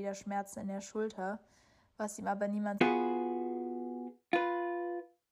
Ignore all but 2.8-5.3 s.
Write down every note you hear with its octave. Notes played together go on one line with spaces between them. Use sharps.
B3 F4 F#4 G#4 B4
F4 B4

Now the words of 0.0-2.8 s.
wieder Schmerzen in der Schulter, was ihm aber niemand